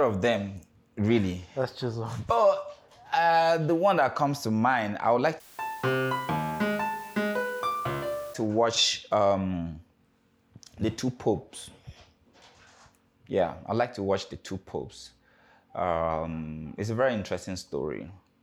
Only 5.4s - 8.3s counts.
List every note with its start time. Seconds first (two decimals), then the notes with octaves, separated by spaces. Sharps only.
5.59 A5
5.83 C3
6.11 B5
6.29 D#2
6.60 G#3
6.79 A5
7.16 G#3
7.35 B4
7.63 D6
7.85 C#2
8.02 D5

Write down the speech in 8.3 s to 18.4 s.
to watch um, the Two Popes. Yeah, I'd like to watch the Two Popes. Um, it's a very interesting story.